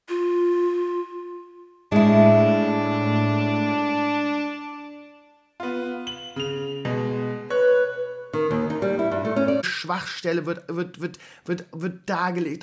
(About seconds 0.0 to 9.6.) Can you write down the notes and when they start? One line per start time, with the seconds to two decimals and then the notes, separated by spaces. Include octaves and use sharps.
0.09 F4
1.92 A2 G#3 D4 E4
5.60 B3 F4
6.07 F#7
6.36 C#3 F7
6.85 B2 G#3
7.50 B4 C#5 C#6 F#6
8.33 D#3
8.51 D#2
8.70 D#4
8.82 G3
8.99 E4
9.11 G2
9.25 A3
9.36 C#4
9.48 D5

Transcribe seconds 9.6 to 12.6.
Schwachstelle wird, wird, wird, wird, wird dargelegt